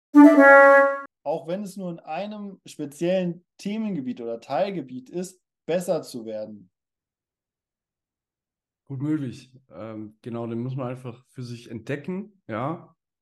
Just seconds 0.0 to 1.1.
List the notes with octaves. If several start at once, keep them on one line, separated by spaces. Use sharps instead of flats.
D4
E5
C#4